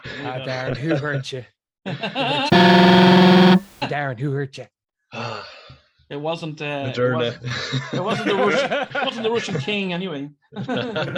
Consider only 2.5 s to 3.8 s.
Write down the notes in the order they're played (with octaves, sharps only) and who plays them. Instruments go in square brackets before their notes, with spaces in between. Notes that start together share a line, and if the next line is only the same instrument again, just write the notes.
[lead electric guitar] F#3 F4